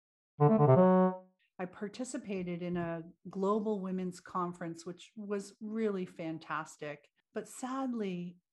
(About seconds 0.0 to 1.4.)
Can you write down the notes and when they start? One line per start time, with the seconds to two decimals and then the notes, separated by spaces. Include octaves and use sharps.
0.40 D3
0.49 A3
0.58 D3
0.67 C3
0.76 F#3